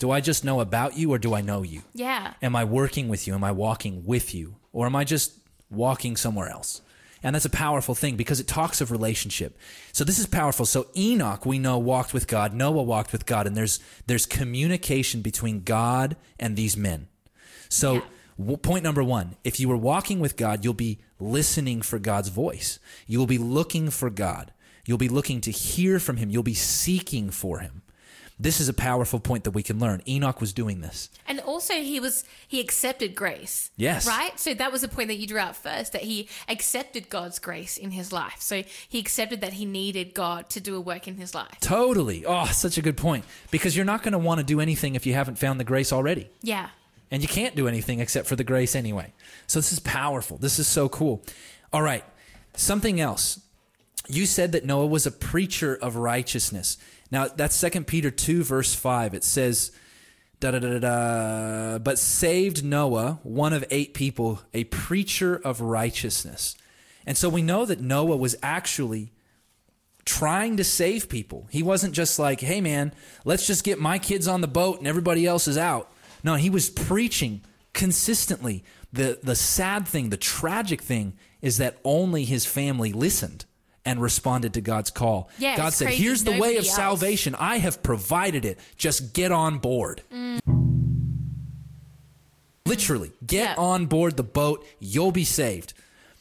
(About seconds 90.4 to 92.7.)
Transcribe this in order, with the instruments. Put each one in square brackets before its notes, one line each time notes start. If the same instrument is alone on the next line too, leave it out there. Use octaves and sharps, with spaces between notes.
[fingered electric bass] D2 B2 E3